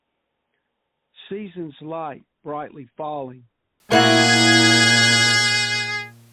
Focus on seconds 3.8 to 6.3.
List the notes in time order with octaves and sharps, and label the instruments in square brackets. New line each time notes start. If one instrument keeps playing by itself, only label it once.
[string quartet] A#2 F#6 G#6 [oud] A#3 E4 F#4 [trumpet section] G#4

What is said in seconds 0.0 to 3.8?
Season's light brightly falling,